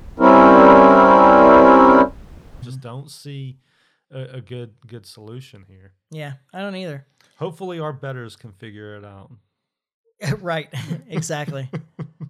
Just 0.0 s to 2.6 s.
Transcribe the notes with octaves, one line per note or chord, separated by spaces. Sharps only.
G3 C4 C#4 E4 A#4